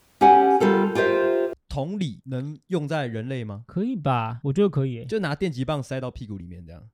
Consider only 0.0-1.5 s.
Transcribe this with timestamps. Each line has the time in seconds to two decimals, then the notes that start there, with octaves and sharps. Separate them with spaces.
0.21 C#4 G4 A4 F#5 G#5
0.60 G3 F4 A4 A#4
0.95 F4 G4 A#4 C5 E5